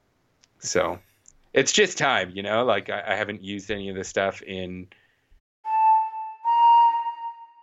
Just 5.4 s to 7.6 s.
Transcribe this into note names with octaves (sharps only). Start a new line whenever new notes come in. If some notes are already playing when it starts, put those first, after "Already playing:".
A5
A#5